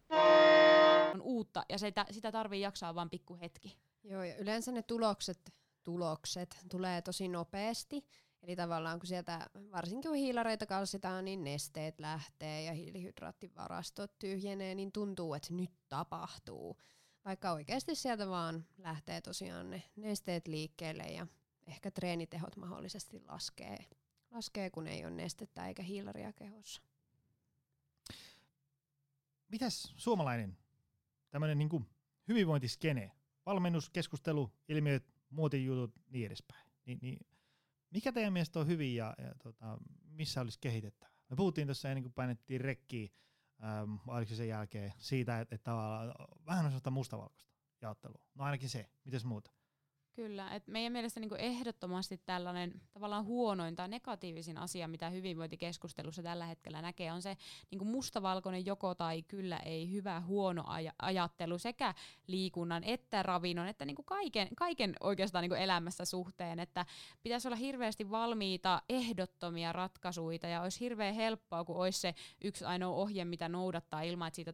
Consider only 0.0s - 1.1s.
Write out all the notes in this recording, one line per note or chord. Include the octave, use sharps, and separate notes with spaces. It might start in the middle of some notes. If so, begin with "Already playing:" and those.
D#3 F3 D#4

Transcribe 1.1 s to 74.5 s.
on uutta ja sitä, sitä tarvii jaksaa vain pikku hetki. Joo, ja yleensä ne tulokset, tulokset tulee tosi nopeasti. Eli tavallaan kun sieltä, varsinkin kun hiilareita kalsitaan, niin nesteet lähtee ja hiilihydraattivarastot tyhjenee, niin tuntuu, että nyt tapahtuu. Vaikka oikeasti sieltä vaan lähtee tosiaan ne nesteet liikkeelle ja ehkä treenitehot mahdollisesti laskee, laskee kun ei ole nestettä eikä hiilaria kehossa. Mitäs suomalainen tämmöinen niin kuin hyvinvointiskene, valmennus, keskustelu, ilmiöt, muotijutut, niin edespäin. Niin, niin, mikä teidän mielestä on hyvin ja, ja tota, missä olisi kehitettävää? Me puhuttiin tuossa ennen kuin painettiin rekkiä, ähm, oliko se sen jälkeen, siitä, että, että vähän on sellaista mustavalkoista jaottelua. No ainakin se. Mitäs muuta? Kyllä, että meidän mielestä niin ehdottomasti tällainen tavallaan huonoin tai negatiivisin asia, mitä hyvinvointikeskustelussa tällä hetkellä näkee, on se niin mustavalkoinen joko tai kyllä ei, hyvä huono aj- ajattelu sekä liikunnan että ravinnon, että niin kaiken, kaiken oikeastaan niin elämässä suhteen, että pitäisi olla hirveästi valmiita ehdottomia ratkaisuja ja olisi hirveän helppoa, kun olisi se yksi ainoa ohje, mitä noudattaa ilman, että siitä